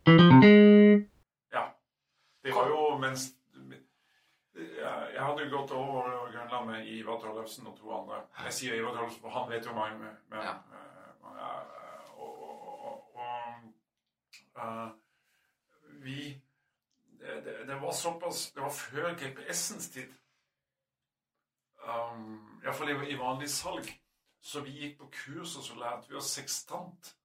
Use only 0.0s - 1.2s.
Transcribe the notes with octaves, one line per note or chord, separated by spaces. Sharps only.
E3
F3
C3
G#3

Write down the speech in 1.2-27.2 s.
Ja. Det var jo mens Jeg hadde jo gått over Grønland med Ivar Tollefsen og to andre. Jeg sier Ivar Tollefsen, for han vet jo meg. Med, med, Ja. eh, eh, og, og, og, og eh, vi det, det, det var såpass Det var før GPS-ens tid. Um, Iallfall i, i vanlig salg. Så vi gikk på kurs, og så lærte vi oss sekstant.